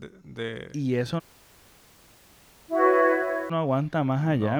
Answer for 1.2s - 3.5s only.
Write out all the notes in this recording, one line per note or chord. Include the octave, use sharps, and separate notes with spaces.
E4 F#4 B4 C#5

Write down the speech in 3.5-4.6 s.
no aguanta más allá,